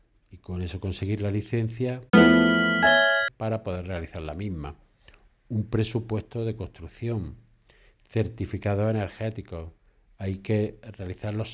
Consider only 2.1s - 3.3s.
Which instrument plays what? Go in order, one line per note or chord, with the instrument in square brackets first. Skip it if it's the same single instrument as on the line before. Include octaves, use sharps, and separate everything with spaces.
[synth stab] E2 B3 [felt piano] F3 A3 E4 [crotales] F6 B6 F#7
[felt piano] C#5 E5 G#5 [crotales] G#6 A6 G7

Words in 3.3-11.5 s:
para poder realizar la misma. Un presupuesto de construcción, certificados energéticos. Hay que realizar los